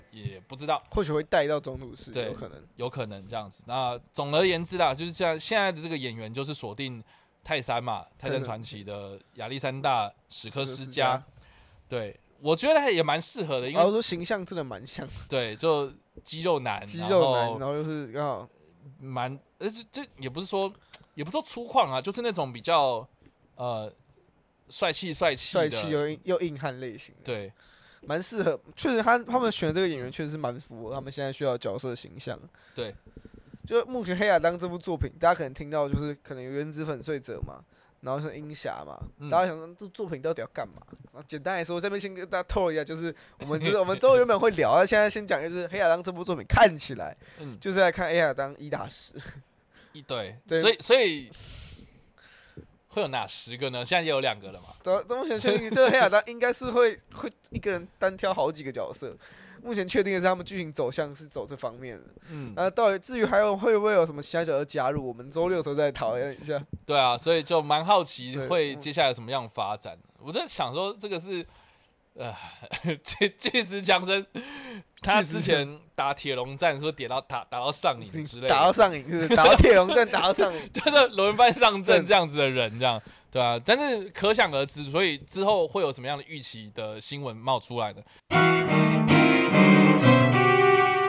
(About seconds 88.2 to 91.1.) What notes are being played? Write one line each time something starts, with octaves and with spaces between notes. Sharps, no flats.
E3 F#4 F5
D#3 G3 A3
D#3 C4 E4 F4 A#4
D3 D#3 F#3 G3 D#4 C5
B2 D3 C#4 C5 E5
F#4 G4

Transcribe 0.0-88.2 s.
也不知道。或许会带到中土市，对有可能。有可能这样子。那总而言之啦，就是像现在的这个演员就是锁定泰山嘛，《泰山传奇》的亚历山大史科斯加。对，我觉得也蛮适合的，因为说形象真的蛮像。对，就肌肉男，肌肉男，然后又是刚好蛮，呃，这这也不是说，也不是说粗犷啊，就是那种比较呃帅气帅气帅气又又硬汉类型的，对。蛮适合。确实，他他们选的这个演员确实是蛮符合他们现在需要角色形象。对，就目前《黑亚当》这部作品，大家可能听到就是可能有原子粉碎者嘛，然后是英侠嘛，嗯。大家想说这作品到底要干嘛？简单来说，这边先跟大家透露一下，就是我们就是 我们之后原本会聊，啊，现在先讲就是《黑亚当》这部作品看起来嗯，就是在看《黑亚当》一打十，一对， 对。所以所以会有哪十个呢？现在也有两个了嘛。到到目前确定，这个黑亚当应该是会会一个人单挑好几个角色。目前确定的是，他们剧情走向是走这方面的。嗯，那到底至于还有会不会有什么其他角色加入，我们周六的时候再讨论一下。对啊，所以就蛮好奇对会接下来有什么样发展。我在想说，这个是呃，巨巨石强森，他之前打铁笼战说点到打打到上瘾之类打，到上瘾，是不是？打到铁笼战，打到上瘾。就是轮番上阵阵这样子的人，这样对啊。但是可想而知，所以之后会有什么样的预期的新闻冒出来的，